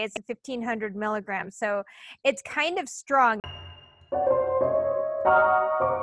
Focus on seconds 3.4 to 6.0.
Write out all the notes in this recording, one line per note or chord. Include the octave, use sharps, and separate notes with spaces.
F7
C#5 D5 F#5
C5 C6
C#5 D#5 E5
D#5 F#5 A#5 C#6 D#6 F6
C5 C#6 D6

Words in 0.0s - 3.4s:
It's 1500 milligrams. So it's kind of strong.